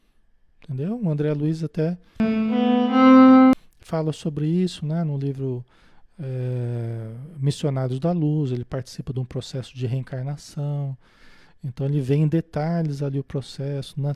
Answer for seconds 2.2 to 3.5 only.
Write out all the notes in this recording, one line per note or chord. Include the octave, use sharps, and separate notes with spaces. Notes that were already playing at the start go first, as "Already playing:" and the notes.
Already playing: A3
B3
C4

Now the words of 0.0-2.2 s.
Entendeu? O André Luiz até